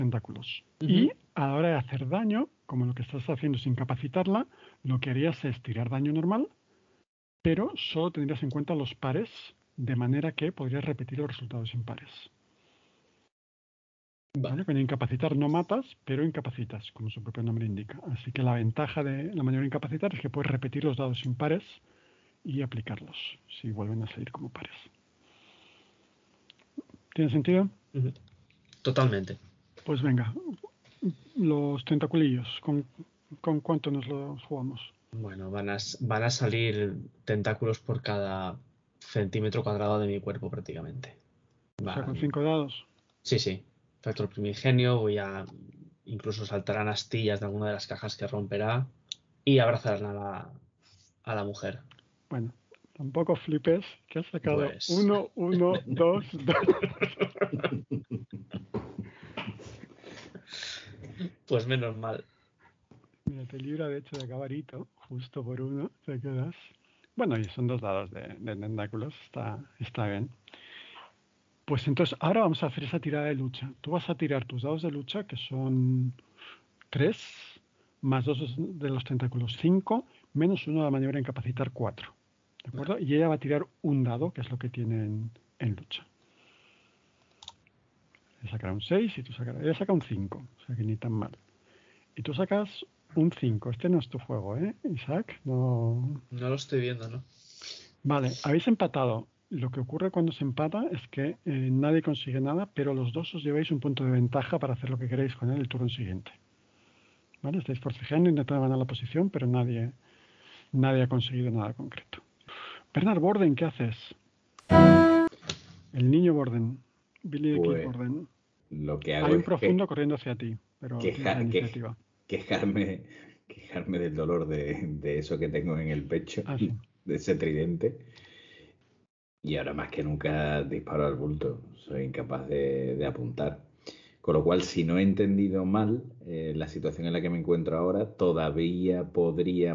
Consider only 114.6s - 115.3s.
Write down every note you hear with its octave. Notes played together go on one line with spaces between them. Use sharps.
F#2 D#3 F#3 B3 E4 F#4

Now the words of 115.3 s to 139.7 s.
El niño Borden. Billy pues, Borden. Lo que hago Hay un profundo corriendo hacia ti, pero iniciativa. quejarme, quejarme del dolor de, eso que tengo en el pecho, ah, de ese tridente. Y ahora más que nunca disparo al bulto. Soy incapaz de, apuntar. Con lo cual, si no he entendido mal eh, la situación en la que me encuentro ahora, todavía podría